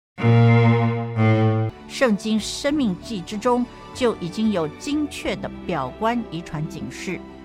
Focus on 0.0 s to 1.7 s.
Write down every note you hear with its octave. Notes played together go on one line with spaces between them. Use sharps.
A#2
A2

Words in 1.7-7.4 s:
圣经《生命记》之中就已经有精确的表观遗传警示，